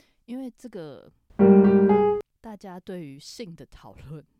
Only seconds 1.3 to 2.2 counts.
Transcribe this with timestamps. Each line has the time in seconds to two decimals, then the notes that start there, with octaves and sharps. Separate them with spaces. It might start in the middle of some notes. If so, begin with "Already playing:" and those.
1.39 G#2 G3 A#3 G4
1.64 G4
1.89 G#4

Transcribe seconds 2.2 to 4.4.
大家对于性的讨论、